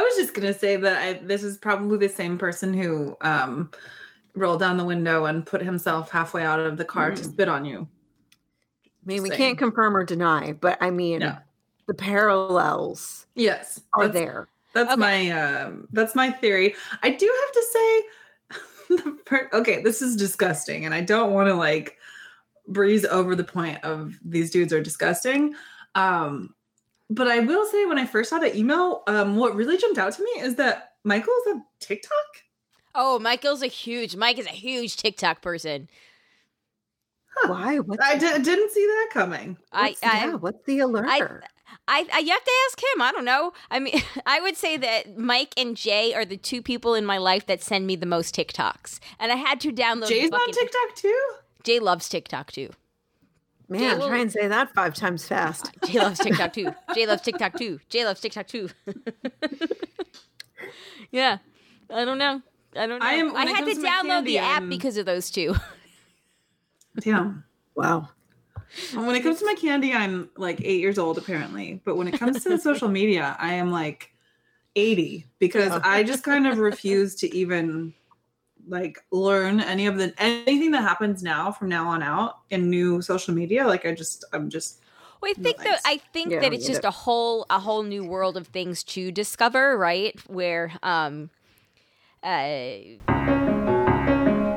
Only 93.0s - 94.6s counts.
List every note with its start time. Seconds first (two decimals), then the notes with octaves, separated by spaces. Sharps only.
93.08 C#2
93.28 C#4
93.47 G#3
93.67 B2
93.87 C#2
94.07 C#4
94.26 G#3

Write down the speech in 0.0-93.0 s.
was just gonna say that I, this is probably the same person who um, rolled down the window and put himself halfway out of the car to spit on you. I mean, we Same. can't confirm or deny, but I mean, No. The parallels Yes, are that's- there. That's Okay. my um, that's my theory. I do have to say, the per- okay, this is disgusting, and I don't want to like breeze over the point of these dudes are disgusting. Um, but I will say, when I first saw the email, um, what really jumped out to me is that Michael's a TikTok. oh, Michael's a huge. Mike is a huge TikTok person. Why? What's, I didn't see that coming. I, what's- I yeah, what's the alert? I, I you have to ask him. I don't know. I mean, I would say that Mike and Jay are the two people in my life that send me the most TikToks, and I had to download. Jay's on TikTok too. Jay loves TikTok too. Man, will- try and say that five times fast. Jay loves TikTok too. Jay loves TikTok too. Jay loves TikTok too. yeah, I don't know. I don't know. I I, am- it had to comes to my download candy, the app because of those two. Damn. Wow. When it comes to my candy, I'm like eight years old apparently. But when it comes to social media, I am like 80 because I just kind of refuse to even like learn any of the anything that happens now from now on out in new social media. Like I just I'm just Well, I think that I think Yeah, that it's just it. a whole a whole new world of things to discover, right? Where um uh,